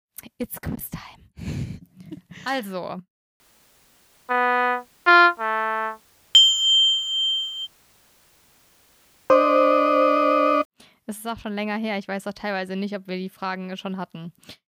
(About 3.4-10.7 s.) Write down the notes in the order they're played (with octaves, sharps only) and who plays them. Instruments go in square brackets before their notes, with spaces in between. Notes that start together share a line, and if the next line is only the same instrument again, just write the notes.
[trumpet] B3
F4
A3
[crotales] G7
[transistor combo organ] D4 D#5 [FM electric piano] C5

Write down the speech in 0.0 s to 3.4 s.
It's Quiz Time. also,